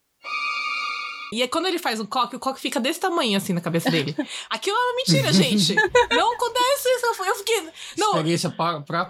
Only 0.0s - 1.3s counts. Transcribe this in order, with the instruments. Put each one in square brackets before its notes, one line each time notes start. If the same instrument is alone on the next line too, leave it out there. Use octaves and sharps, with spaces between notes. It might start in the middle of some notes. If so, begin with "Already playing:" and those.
[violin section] D6 D#6 F6 C#7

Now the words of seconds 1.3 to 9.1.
E aí, quando ele faz um coque, o coque fica desse tamanho, assim, na cabeça dele. Aquilo é uma mentira, gente. Não acontece isso. Eu- fiquei... Não, experiência própria.